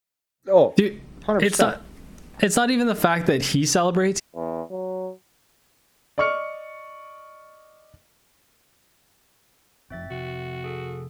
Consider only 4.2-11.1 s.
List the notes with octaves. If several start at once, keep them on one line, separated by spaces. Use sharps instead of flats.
E2
F#3
D5 D#5 C#6 F6 C#7
F#1 F2 F3 C4 E5 A6
C3 F3 F#4
G#4 A4